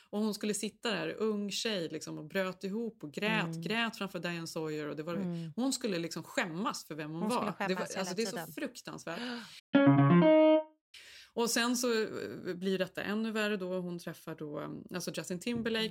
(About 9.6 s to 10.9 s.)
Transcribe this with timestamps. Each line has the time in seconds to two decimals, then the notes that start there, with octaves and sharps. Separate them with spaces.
9.75 C#4
9.87 C#3
9.98 C#3
10.10 F3
10.22 D#4